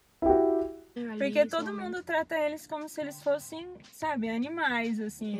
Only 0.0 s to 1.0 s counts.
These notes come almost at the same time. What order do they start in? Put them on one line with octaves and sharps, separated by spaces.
E4 G4 F#4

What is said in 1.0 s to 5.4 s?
Porque todo mundo trata eles como se eles fossem, sabe, animais, assim.